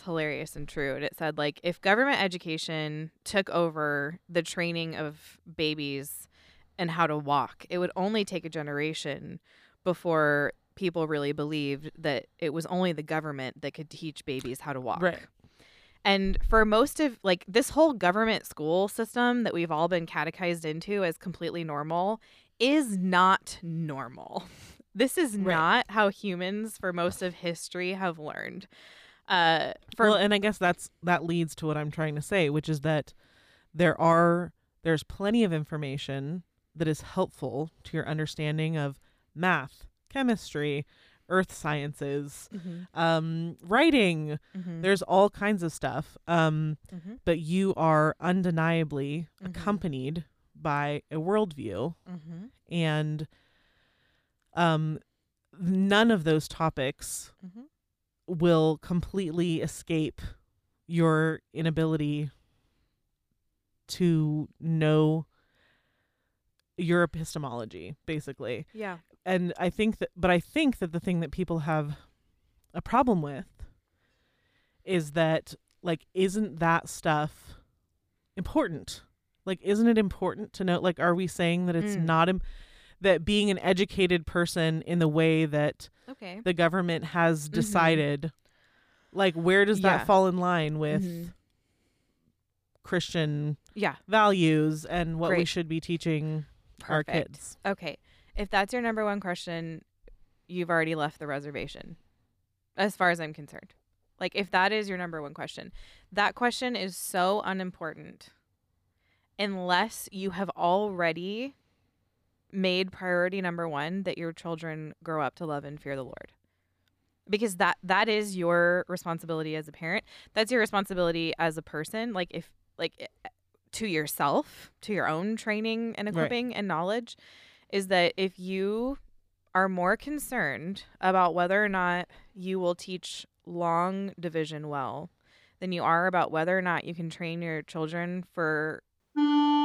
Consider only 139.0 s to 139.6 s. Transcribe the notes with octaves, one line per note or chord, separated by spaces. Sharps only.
D4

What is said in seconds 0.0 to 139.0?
hilarious and true, and it said like if government education took over the training of babies and how to walk, it would only take a generation before people really believed that it was only the government that could teach babies how to walk. Right. And for most of like this whole government school system that we've all been catechized into as completely normal is not normal. This is Right. not how humans for most of history have learned. Uh for well, and I guess that's that leads to what I'm trying to say, which is that there are there's plenty of information that is helpful to your understanding of math, chemistry, earth sciences, um, writing. Mhm. There's all kinds of stuff. Um, Mhm. but you are undeniably Mhm. accompanied by a worldview Mhm. and um none of those topics Mhm. will completely escape your inability to know your epistemology basically Yeah. and i think that but i think that the thing that people have a problem with is that like isn't that stuff important like isn't it important to know like are we saying that it's Mm. not Im- that being an educated person in the way that Okay. the government has decided like where does Mm-hmm. Yeah. that fall in line with Mhm. christian Yeah. values and what we should be teaching our kids Okay. If that's your number one question, you've already left the reservation, as far as I'm concerned. Like, if that is your number one question, that question is so unimportant unless you have already made priority number one that your children grow up to love and fear the Lord. Because that that is your responsibility as a parent. That's your responsibility as a person. Like if like eh, to yourself, to your own training and Right. equipping and knowledge, is that if you are more concerned about whether or not you will teach long division well than you are about whether or not you can train your children for